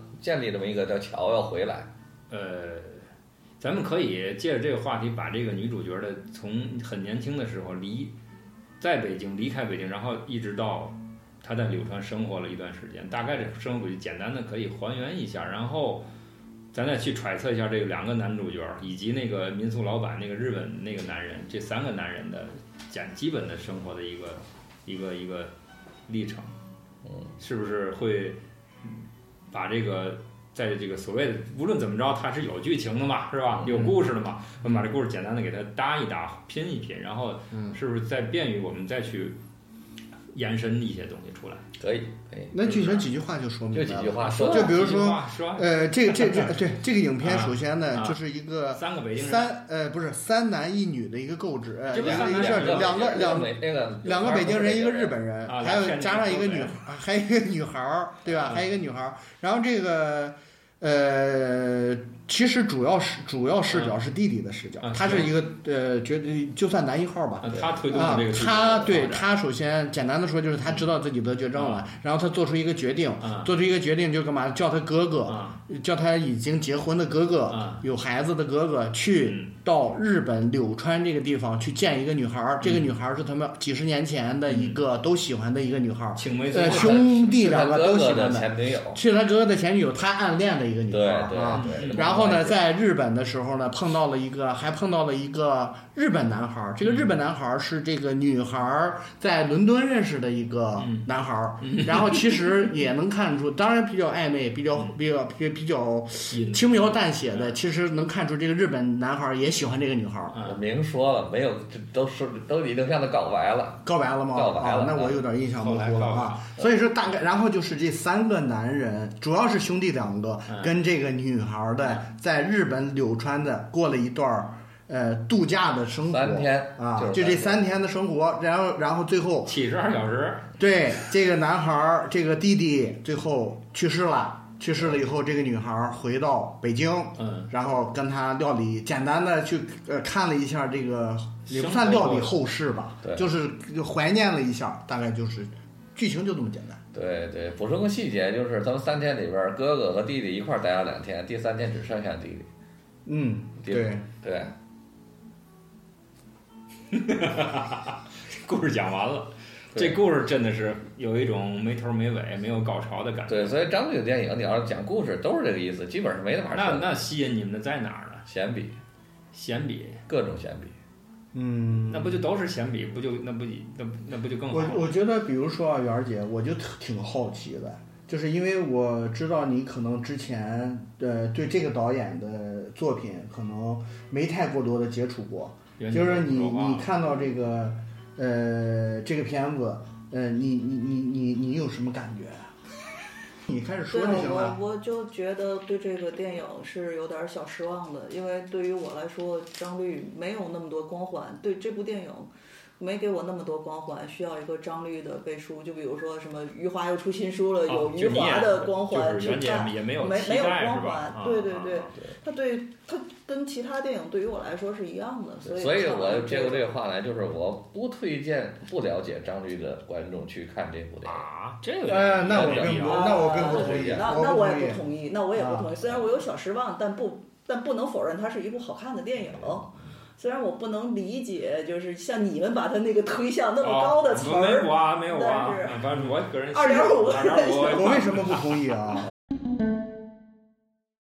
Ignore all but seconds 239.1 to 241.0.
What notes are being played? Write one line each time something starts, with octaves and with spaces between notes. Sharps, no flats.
C#4
B3
A3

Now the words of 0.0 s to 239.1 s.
建立这么一个叫桥要回来。呃，咱们可以借着这个话题，把这个女主角的从很年轻的时候离在北京离开北京，然后一直到她在柳川生活了一段时间，大概这生活轨迹简单的可以还原一下，然后咱再去揣测一下这个两个男主角以及那个民宿老板那个日本那个男人这三个男人的简基本的生活的一个一个一个历程，嗯，是不是会把这个在这个所谓的无论怎么着，它是有剧情的嘛，是吧？有故事的嘛，我们把这故事简单的给它搭一搭，拼一拼，然后嗯是不是再便于我们再去延伸一些东西出来？可以可以，那就这几句话就说明白了。就几句话说说就比如说呃，这个这这 对这个影片，啊首先呢啊就是一个三个北京，三呃不是三男一女的一个构置，呃这不一三男两个一个设置，两个两那个两个北京人，一个日本人，啊还有加上一个女天，还有一个女孩儿，对吧？嗯还有一个女孩儿。然后这个呃，其实主要是主要视角是弟弟的视角嗯，他是一个呃，觉得就算男一号吧。啊他推动的啊这个剧，情他对他首先简单的说就是他知道自己得绝症了，然后他做出一个决定，啊做出一个决定就干嘛？叫他哥哥，啊叫他已经结婚的哥哥，啊有孩子的哥哥去嗯。到日本柳川这个地方去见一个女孩儿，这个女孩儿是他们几十年前的一个都喜欢的一个女孩儿，呃，兄弟两个都哥哥的喜欢的，前女友，是他哥哥的前女友，他暗恋的一个女孩儿啊。对对。然后呢，在日本的时候呢，碰到了一个，还碰到了一个日本男孩儿。这个日本男孩儿是这个女孩儿在伦敦认识的一个嗯。男孩儿，然后其实也能看出， 当然比较暧昧，比较嗯。比较比比较轻描淡写的，其实能看出这个日本男孩儿也喜欢这个女孩儿。啊我明说了，没有，这都是都已经向他告白了。告白了吗？告白了啊，那我有点印象模糊了啊。所以说大概，然后就是这三个男人，主要是兄弟两个，嗯。跟这个女孩的在日本柳川的过了一段儿呃度假的生活，三天啊，就这三三天的生活，然后然后最后七十二小时，对这个男孩儿这个弟弟最后去世了。去世了以后，这个女孩儿回到北京，嗯，然后跟他料理，简单的去呃看了一下这个，也不算料理后事吧，对。就是怀念了一下，大概就是剧情就这么简单。对对，补充个细节，就是他们三天里边，哥哥和弟弟一块儿待了两天，第三天只剩下弟弟。嗯，对，对，故事讲完了。这故事真的是有一种没头没尾、没有高潮的感觉。对，所以张律的电影，你要是讲故事，都是这个意思，基本上没得法说。那那吸引你们的在哪儿呢？闲笔，闲笔，各种闲笔。嗯，那不就都是闲笔？不就那不那那不就更好我？我觉得，比如说啊，媛儿姐，我就特挺好奇的，就是因为我知道你可能之前呃对这个导演的作品可能没太过多的接触过，就是你你看到这个呃这个片子，呃你你你你你有什么感觉啊？你开始说对就行了。我我就觉得对这个电影是有点小失望的，因为对于我来说，张律没有那么多光环，对这部电影没给我那么多光环，需要一个张律的背书。就比如说什么余华又出新书了，有余华的光环就是袁姐去看，也没有没没有光环啊对对对他对他跟其他电影对于我来说是一样的，所以所以我接过这个个话来，就是我不推荐不了解张律的观众去看这部电影。啊，这个呃那我更不那我更不啊同意那那我也不同意，那我也不同啊意。虽然我有小失望，但不但不能否认它是一部好看的电影。虽然我不能理解，就是像你们把它那个推向那么高的词哦没，有啊，没有啊但是，反正我个人2.5二点五，我为什么不同意啊？